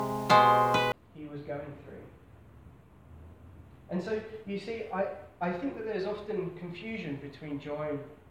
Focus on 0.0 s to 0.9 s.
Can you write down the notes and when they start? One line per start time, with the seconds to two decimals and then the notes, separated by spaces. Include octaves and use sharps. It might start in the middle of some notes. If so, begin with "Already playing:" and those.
Already playing: C3 G#3
0.30 B2 G#3 C5
0.74 B4